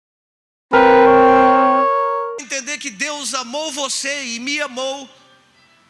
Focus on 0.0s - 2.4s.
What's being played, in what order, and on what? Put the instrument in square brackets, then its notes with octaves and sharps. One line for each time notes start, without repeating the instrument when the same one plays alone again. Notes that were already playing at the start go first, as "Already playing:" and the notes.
[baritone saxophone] C4 [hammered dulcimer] A#4 [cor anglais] B4
[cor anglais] C#5